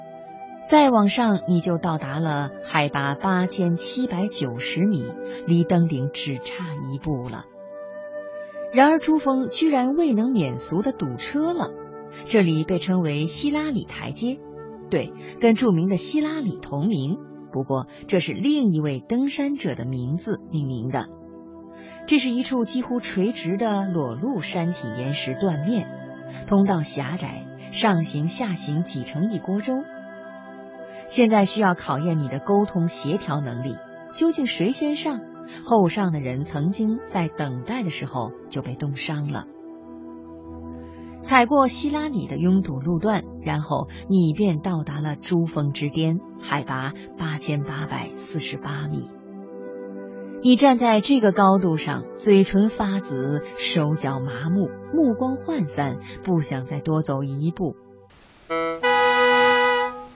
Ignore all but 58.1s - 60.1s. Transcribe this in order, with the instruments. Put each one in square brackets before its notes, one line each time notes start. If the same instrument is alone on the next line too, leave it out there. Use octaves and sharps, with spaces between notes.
[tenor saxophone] E3
[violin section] B3 G#5 D#6 [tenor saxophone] B4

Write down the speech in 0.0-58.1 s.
再往上，你就到达了海拔八千七百九十米，离登顶只差一步了。然而，珠峰居然未能免俗的堵车了。这里被称为希拉里台阶，对，跟著名的希拉里同名。不过，这是另一位登山者的名字命名的。这是一处几乎垂直的裸露山体岩石断面，通道狭窄，上行下行挤成一锅粥。现在需要考验你的沟通协调能力。究竟谁先上？后上的人曾经在等待的时候就被冻伤了。踩过希拉里的拥堵路段，然后你便到达了珠峰之巅，海拔八千八百四十八米。你站在这个高度上，嘴唇发紫，手脚麻木，目光涣散，不想再多走一步。